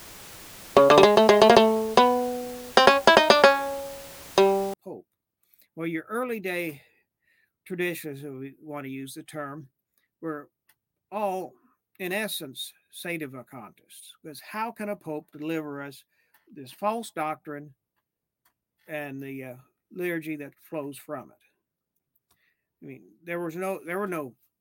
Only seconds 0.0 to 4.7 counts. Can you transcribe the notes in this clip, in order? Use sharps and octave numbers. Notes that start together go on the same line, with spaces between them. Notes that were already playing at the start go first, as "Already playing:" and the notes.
C#3
D3
G3
G#3
A3
G#3
A3
A#3
A3
B3
C4
C#4
E4
D#4
D4
C#4
G3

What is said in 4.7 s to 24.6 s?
pope. Well, your early day traditions, if we want to use the term, were all, in essence, sedevacantists. Because how can a pope deliver us this false doctrine and the uh, liturgy that flows from it. I mean, there was no there were no